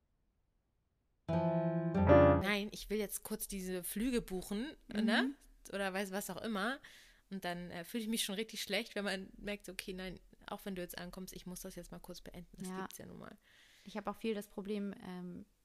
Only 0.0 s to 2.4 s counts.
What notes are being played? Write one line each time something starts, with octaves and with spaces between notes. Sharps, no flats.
E3 F3
F2 G3
C#3 D4 F4